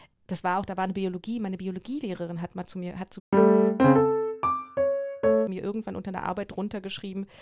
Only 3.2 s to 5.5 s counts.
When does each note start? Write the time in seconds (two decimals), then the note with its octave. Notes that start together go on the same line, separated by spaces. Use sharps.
3.32 G3 A3
3.80 C#3 C4
3.95 A4
4.43 D6
4.77 C#5
5.23 A3 C#5